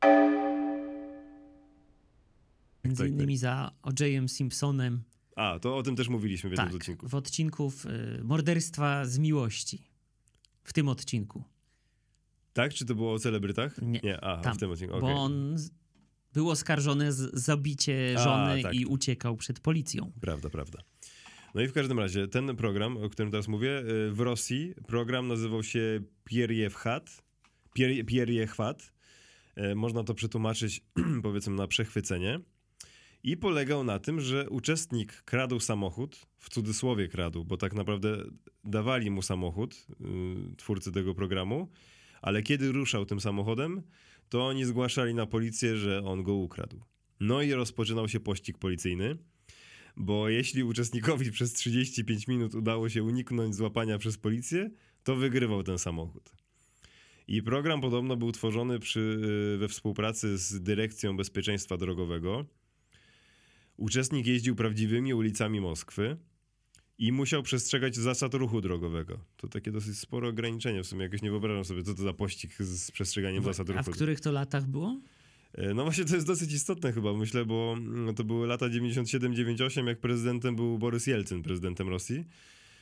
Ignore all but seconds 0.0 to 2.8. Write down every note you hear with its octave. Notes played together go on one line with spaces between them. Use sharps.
D4 G#4 C#5 E5 G5